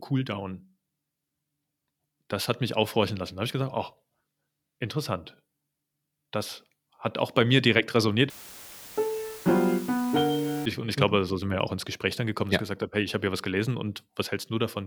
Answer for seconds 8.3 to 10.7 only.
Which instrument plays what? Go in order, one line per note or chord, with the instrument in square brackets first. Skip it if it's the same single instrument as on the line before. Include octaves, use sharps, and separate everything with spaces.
[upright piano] A4
F#3 G3 B3 F4 C5
B3
D3 A#4 F#5 G7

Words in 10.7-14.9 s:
Ich, und ich glaube, mhm. so sind wir auch ins Gespräch dann gekommen, dass ja. ich gesagt habe, hey, ich habe hier was gelesen und was hältst du davon?